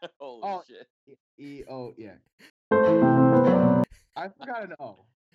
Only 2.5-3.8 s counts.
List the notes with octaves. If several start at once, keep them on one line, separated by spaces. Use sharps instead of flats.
A3 C5
E3
C3
C4
B3 C5
F#3
D5
B2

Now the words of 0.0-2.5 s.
Holy Oh. shit. E- O yeah.